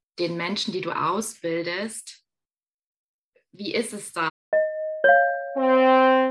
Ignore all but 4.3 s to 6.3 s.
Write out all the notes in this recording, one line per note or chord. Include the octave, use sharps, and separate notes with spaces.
D#5
C#5 F5
C4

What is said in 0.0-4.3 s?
den Menschen, die du ausbildest. Wie ist es da?